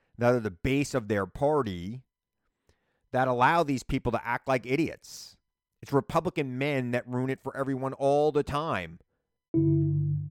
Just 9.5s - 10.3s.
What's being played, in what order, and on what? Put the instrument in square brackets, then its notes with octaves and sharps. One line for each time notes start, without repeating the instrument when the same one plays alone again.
[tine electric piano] G2 D3 E4